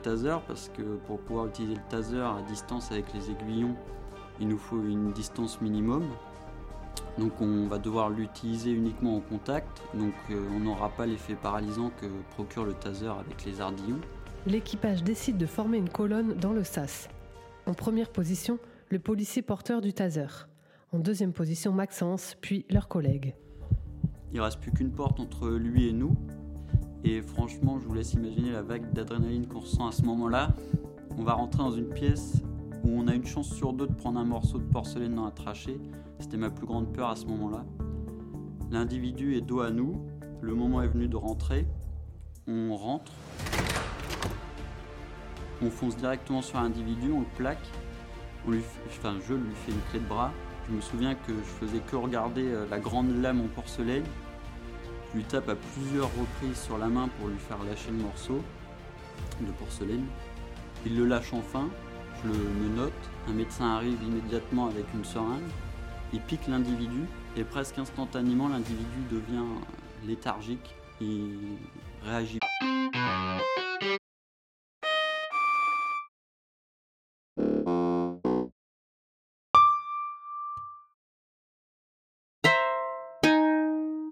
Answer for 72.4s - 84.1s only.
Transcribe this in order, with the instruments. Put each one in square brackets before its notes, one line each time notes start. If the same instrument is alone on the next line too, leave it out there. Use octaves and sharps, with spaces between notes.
[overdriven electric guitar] G5
C4
B2
F#2
C5
F#4
G3
[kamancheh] D#5
D6
[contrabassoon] D1
F2
B1
[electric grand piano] D6
[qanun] C5 E5 A#5
D#4 G#5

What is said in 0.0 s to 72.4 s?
taser, parce que pour pouvoir utiliser le taser à distance avec les aiguillons, il nous faut une distance minimum. Donc on va devoir l'utiliser uniquement en contact, donc euh, on n'aura pas l'effet paralysant que procure le taser avec les ardillons. L'équipage décide de former une colonne dans le sas. En première position, le policier porteur du taser. En deuxième position, Maxence, puis leurs collègues. Il reste plus qu'une porte entre lui et nous, et franchement, je vous laisse imaginer la vague d'adrénaline qu'on ressent à ce moment-là. On va rentrer dans une pièce où on a une chance sur deux de prendre un morceau de porcelaine dans la trachée. C'était ma plus grande peur à ce moment-là. L'individu est dos à nous. Le moment est venu de rentrer. On rentre. On fonce directement sur l'individu, on le plaque. On lui enfin, je lui fais une clé de bras. Je me souviens que je faisais que regarder euh, la grande lame en porcelaine lui tape à plusieurs reprises sur la main pour lui faire lâcher le morceau de porcelaine. Il le lâche enfin, je le note. Un médecin arrive immédiatement avec une seringue. Il pique l'individu et presque instantanément l'individu devient léthargique. Il réagit